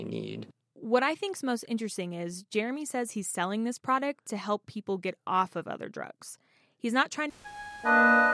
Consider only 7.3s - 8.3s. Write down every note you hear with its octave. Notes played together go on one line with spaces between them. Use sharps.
G#5
A#3 D4 B4 D#5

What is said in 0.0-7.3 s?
need. What I think's most interesting is Jeremy says he's selling this product to help people get off of other drugs. He's not trying